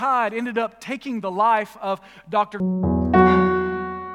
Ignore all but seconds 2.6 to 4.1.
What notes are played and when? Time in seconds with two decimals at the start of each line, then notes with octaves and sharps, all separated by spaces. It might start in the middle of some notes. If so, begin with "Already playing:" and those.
Already playing: F#3
2.83 E2
3.14 F#3 F#4